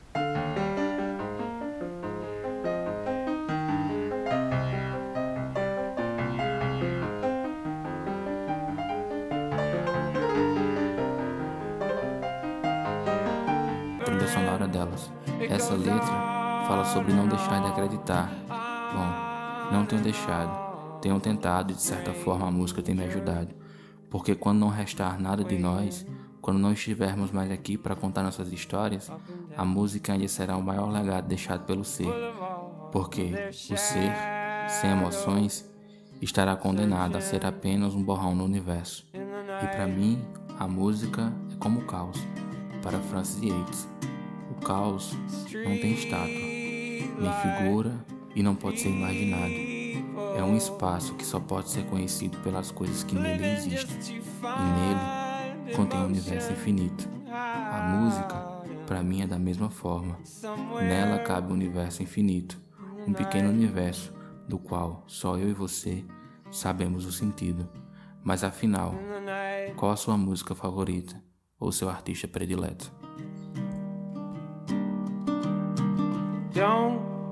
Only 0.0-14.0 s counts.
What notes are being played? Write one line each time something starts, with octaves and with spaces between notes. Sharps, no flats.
D3 F5
D#2
G3
D4
G3
G#2
A#3
D4
F3
G#2
G#3
C4
F3 D#5
G#2
C4
D#4
D#3
G2
G#3
C4
F5
C3 D#5
C2
G3
C4
C3 D#5
C2
G3 D5
C4
A#2 D5
C2
G#3 F5
C2
F3
G#2
C4
D#4
D#3
F2
G3
D4
D#3 G5
G2
F5
G#3 G5
D4
D3 F5
D2
D5
F3
C5
D2
D3 C5
A#4
G#4
G2 A#4
G3 G#4
D4
C3 A#4
F2
D#3
G#3
G3 D5
C5
C3 D5
C4 F5
D#4
D#3 F5
G#2
G3 D#5
A#3
D3 G5
G2